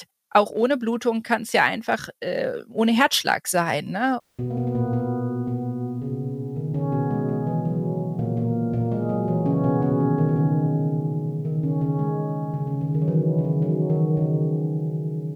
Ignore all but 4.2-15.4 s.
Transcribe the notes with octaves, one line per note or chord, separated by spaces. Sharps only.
B2 B3
A#3
B2 B3
B3
A#2 A#3
B2 B3
B2 B3
C#3
D#3
C#3 C#4
B2 B3
G#3
G#3
E3
F#3
A#2 A#3
A#2 A#3
A#2 A#3
G#3
F#3
E3
C#3 C#4
B2 B3
C#3 C#4
D#3
D#3
D#3
C#3
D#3
C#3 C#4
C#3 C#4
G#3
C#3
C#3
D#3
D#3
F#3
E3
C#3
D#3
F#3
D#3
C#3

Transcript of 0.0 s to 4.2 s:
auch ohne Blutung kann es ja einfach äh, ohne Herzschlag sein. Ne?